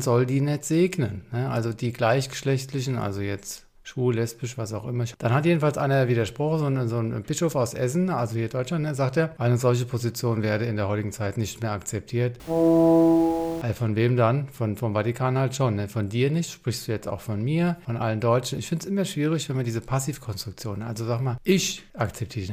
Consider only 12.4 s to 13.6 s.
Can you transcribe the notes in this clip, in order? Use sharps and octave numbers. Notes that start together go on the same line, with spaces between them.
E3